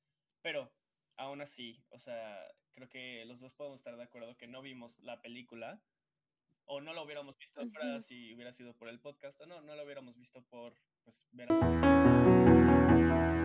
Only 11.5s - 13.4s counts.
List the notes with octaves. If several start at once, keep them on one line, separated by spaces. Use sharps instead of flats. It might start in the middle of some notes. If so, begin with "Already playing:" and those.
Already playing: E4
E2
C#4
B2
F#3
E2
C#4
E2
E4